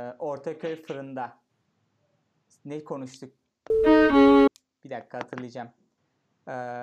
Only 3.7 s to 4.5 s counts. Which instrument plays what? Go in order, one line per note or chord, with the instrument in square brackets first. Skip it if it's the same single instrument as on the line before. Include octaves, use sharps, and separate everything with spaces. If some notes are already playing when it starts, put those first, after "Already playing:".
Already playing: [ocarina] A4
[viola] D#4
[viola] C#4 [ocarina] G#4